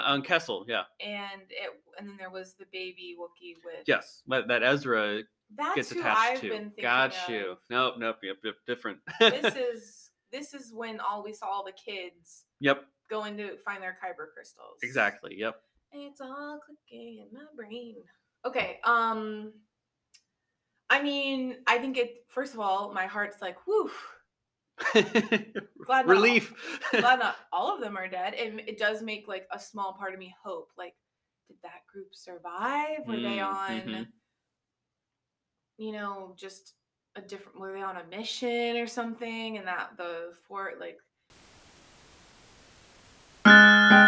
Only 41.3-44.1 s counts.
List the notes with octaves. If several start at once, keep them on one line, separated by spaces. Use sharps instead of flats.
G#3 F6 F#6 A6
G#3 G5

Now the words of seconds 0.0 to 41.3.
on Kessel, yeah. and it, and then there was the baby Wookiee with. Yes. That, that Ezra that's gets who attached I've to. been thinking Got of. you. Nope, nope, yep, yep, different. this is this is when all we saw all the kids yep, going to find their kyber crystals. exactly. Yep. It's all clicking in my brain. Okay. Um I mean, I think it first of all, my heart's like, whew, Glad not- Relief. glad not all of them are dead. And it does make like a small part of me hope. Like, did that group survive? Were they Mm, on mhm. you know, just a different were they on a mission or something and that the fort like